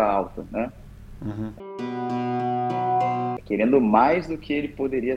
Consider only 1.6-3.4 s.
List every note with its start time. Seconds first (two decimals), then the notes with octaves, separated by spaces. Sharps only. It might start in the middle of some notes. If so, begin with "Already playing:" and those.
Already playing: G3
1.79 B2 B4
2.10 B2
2.39 B3
2.70 F#3 B4
3.00 B2 C5